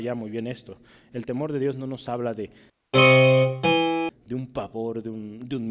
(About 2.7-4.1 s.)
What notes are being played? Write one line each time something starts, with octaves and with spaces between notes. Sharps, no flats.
C3 C4 D#5 C#6
E3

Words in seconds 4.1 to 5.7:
un pavor, de un, de un,